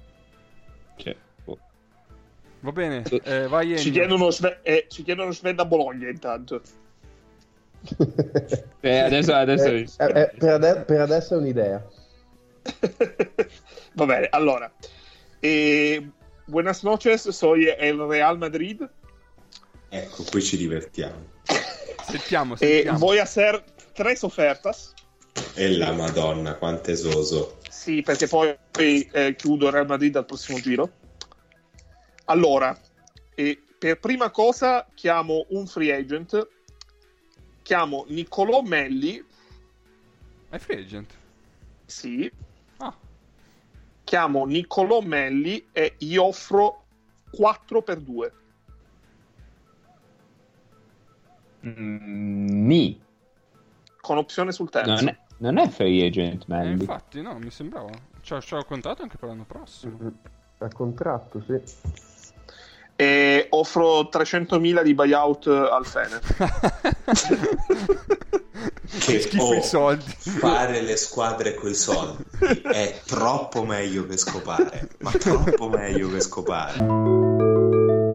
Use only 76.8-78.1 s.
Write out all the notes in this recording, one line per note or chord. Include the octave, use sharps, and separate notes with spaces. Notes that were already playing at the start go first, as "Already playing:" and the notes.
Already playing: A2 E5
B5
F#4
E5
A4
F#4
A4
E5